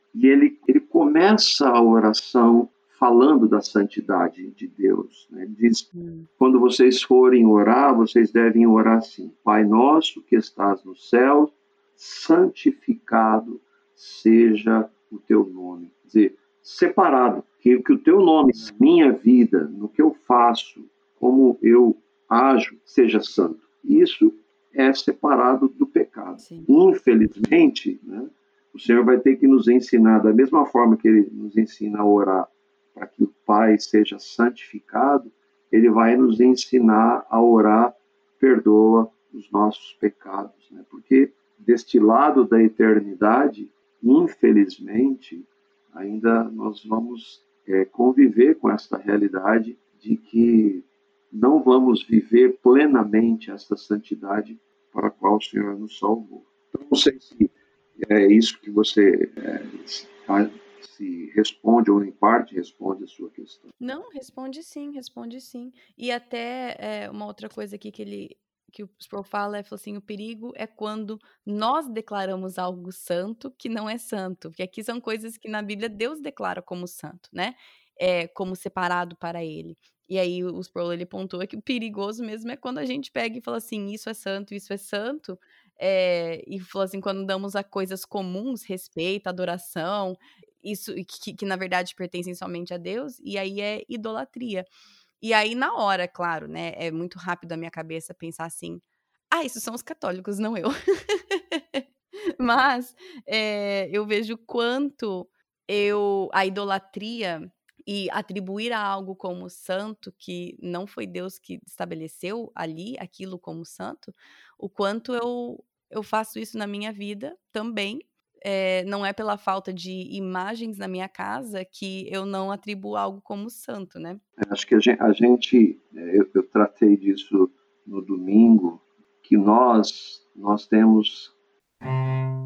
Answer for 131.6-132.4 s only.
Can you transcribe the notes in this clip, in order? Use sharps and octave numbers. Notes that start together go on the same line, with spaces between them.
C3